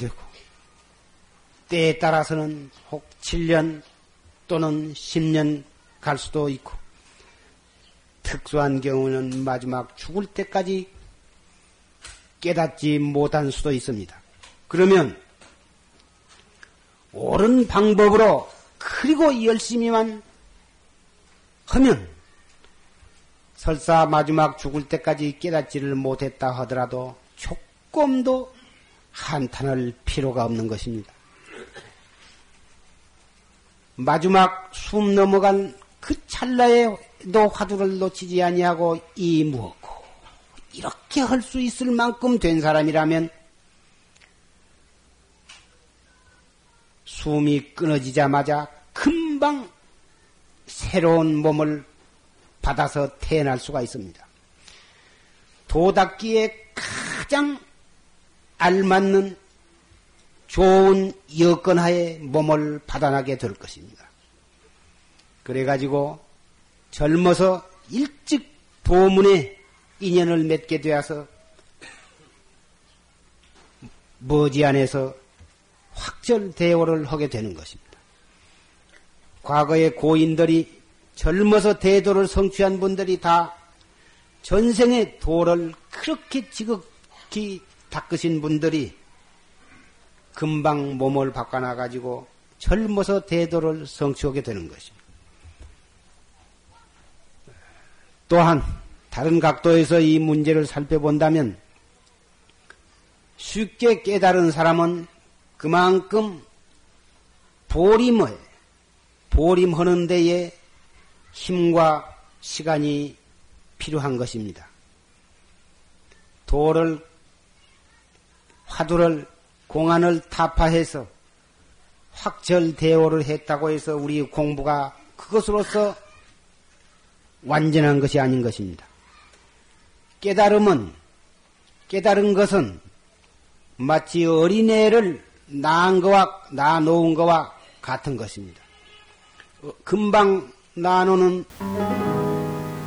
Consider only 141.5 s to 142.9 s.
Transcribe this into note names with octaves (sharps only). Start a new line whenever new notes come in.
G2
G#3 G#4
B3
G#4
D#3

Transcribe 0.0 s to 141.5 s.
되고 때에 따라서는 혹 7년 또는 10년 갈 수도 있고 특수한 경우는 마지막 죽을 때까지 깨닫지 못한 수도 있습니다. 그러면 옳은 방법으로 그리고 열심히만 하면 설사 마지막 죽을 때까지 깨닫지를 못했다 하더라도 조금도 한탄할 필요가 없는 것입니다. 마지막 숨 넘어간 그 찰나에도 화두를 놓치지 아니하고 이 무엇고 이렇게 할수 있을 만큼 된 사람이라면 숨이 끊어지자마자 금방 새로운 몸을 받아서 태어날 수가 있습니다. 도닦기에 가장 알맞는 좋은 여건하에 몸을 받아나게 될 것입니다. 그래가지고 젊어서 일찍 도문에 인연을 맺게 되어서 머지안에서 확절 대오를 하게 되는 것입니다. 과거의 고인들이 젊어서 대도를 성취한 분들이 다 전생의 도를 그렇게 지극히 닦으신 분들이 금방 몸을 바꿔놔 가지고 젊어서 대도를 성취하게 되는 것입니다. 또한 다른 각도에서 이 문제를 살펴본다면 쉽게 깨달은 사람은 그만큼 보림을 보림하는 데에 힘과 시간이 필요한 것입니다. 도를 화두를 공안을 타파해서 확철대오를 했다고 해서 우리 공부가 그것으로서 완전한 것이 아닌 것입니다. 깨달음은 깨달은 것은 마치 어린애를 낳은 거와 낳아놓은 거와 같은 것입니다. 어, 금방 낳아놓는